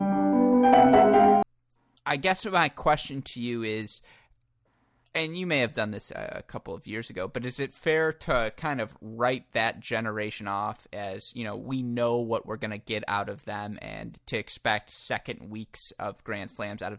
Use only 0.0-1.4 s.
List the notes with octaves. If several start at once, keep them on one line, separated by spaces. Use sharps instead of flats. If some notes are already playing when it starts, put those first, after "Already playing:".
Already playing: G3 G5
D4
B3
B3
G5
C3 E5 F#5
G#3 E5 F#5
G#3 F5 G5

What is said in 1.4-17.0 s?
I guess my question to you is and you may have done this a couple of years ago, but is it fair to kind of write that generation off as, you know, we know what we're going to get out of them and to expect second weeks of Grand Slams out of